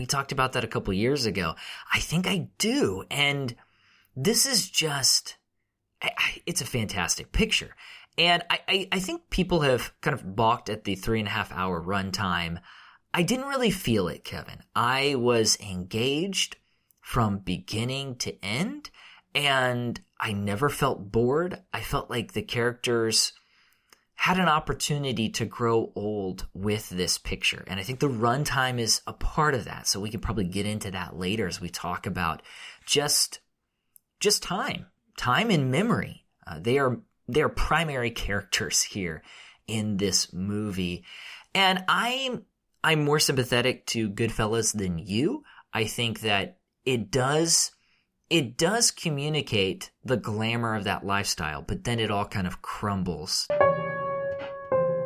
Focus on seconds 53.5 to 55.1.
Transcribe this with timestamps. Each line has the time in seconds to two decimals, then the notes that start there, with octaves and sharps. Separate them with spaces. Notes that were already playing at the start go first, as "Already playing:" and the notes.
Already playing: D5
53.61 C#5
54.72 C5